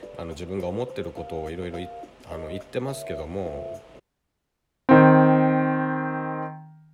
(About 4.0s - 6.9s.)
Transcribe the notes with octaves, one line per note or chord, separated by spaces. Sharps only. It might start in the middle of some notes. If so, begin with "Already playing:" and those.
D#3 C4